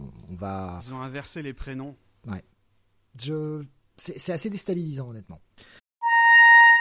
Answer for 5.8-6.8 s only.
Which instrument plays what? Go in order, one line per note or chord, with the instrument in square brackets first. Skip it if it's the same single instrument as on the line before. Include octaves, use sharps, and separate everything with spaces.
[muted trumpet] A#5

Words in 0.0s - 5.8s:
On, on va. Ils ont inversé les prénoms. Je, c'est assez déstabilisant, honnêtement.